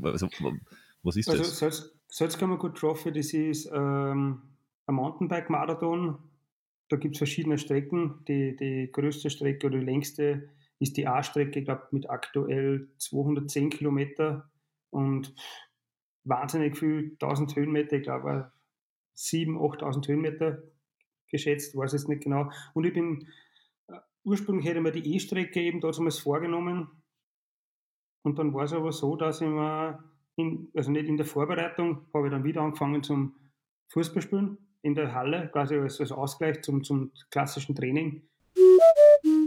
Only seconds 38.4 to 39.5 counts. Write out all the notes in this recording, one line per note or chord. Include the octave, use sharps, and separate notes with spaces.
F#4
E5
D5
D#4